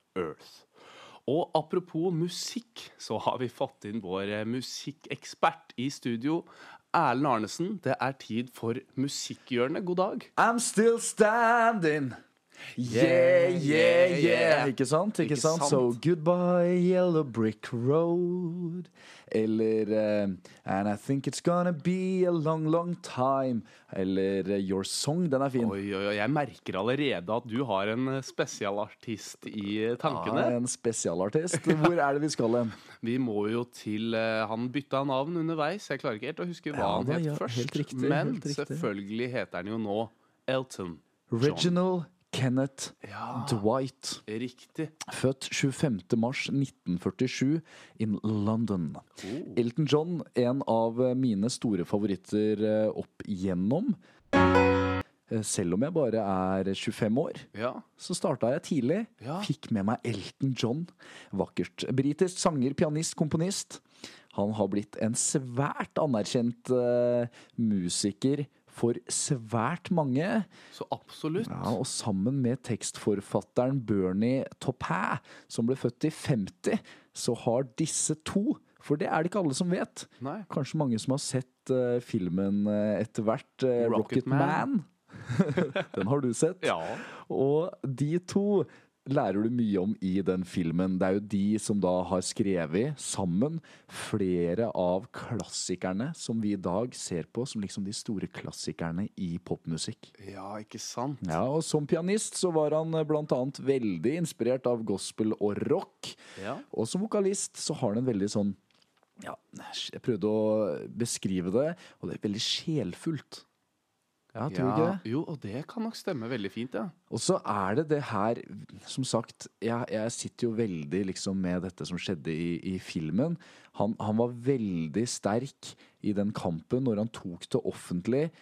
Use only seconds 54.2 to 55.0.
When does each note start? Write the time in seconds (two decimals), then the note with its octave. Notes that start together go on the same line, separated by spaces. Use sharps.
54.33 F#2 F#3 C#4 C#5
54.55 B4